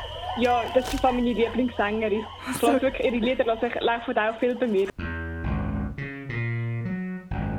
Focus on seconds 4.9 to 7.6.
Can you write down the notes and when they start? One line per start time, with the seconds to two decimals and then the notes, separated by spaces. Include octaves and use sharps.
4.99 E2
5.44 G#1 C#2 F#2
5.98 C#3
6.29 A#2
6.85 F#3
7.31 G#1 F#2